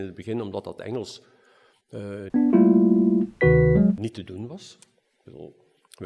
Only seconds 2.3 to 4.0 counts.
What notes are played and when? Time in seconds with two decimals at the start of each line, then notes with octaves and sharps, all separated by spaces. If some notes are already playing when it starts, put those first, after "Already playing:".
2.34 B3 D4
2.53 G3 A3 A#3 E4 F4
3.41 D2 C3 D#3 F#4 B4 B6
3.75 F#3 G#3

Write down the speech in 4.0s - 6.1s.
niet te doen was. We